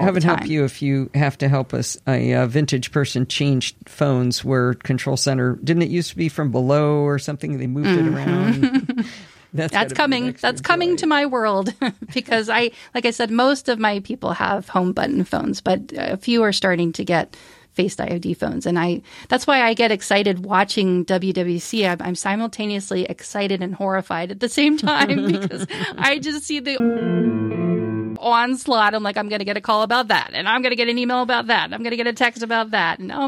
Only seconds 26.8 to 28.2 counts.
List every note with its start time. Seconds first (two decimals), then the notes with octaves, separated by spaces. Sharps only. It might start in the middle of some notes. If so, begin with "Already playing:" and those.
Already playing: A#3
26.97 F3 A3
27.24 A2
27.51 F3 A3
27.78 A2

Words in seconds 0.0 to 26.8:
Heaven, heaven help you if you have to help us. A uh, vintage person changed phones where Control Center didn't it used to be from below or something? They moved mm-hmm. it around. That's, That's coming. That's coming to my world because I, like I said, most of my people have home button phones, but a few are starting to get Face ID phones. And I that's why I get excited watching WWDC. I'm, I'm simultaneously excited and horrified at the same time because I just see the